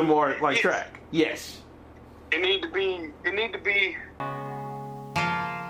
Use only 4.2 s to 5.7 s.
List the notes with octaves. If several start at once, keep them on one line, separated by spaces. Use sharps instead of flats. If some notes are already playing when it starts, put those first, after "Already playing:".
Already playing: C#3 G#3 B3 F#4
F3 A#3 F4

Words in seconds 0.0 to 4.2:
Lamar like Yes. track. Yes. It need to be. It need to be.